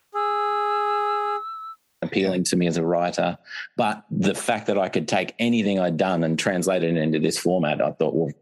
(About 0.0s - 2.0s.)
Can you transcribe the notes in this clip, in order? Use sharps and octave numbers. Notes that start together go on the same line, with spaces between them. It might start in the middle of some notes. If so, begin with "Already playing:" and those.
G#4 E6